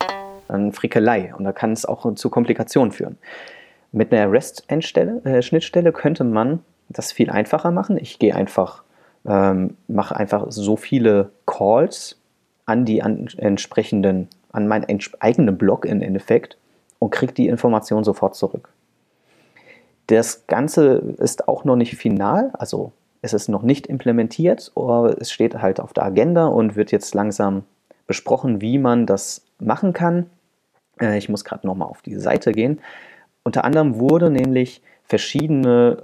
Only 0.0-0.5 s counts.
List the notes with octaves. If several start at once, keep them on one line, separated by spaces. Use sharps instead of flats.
F#3
G3